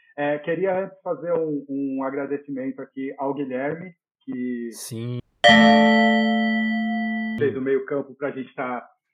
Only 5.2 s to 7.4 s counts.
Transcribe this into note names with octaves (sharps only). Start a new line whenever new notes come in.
A3 D5 F5 B6 G7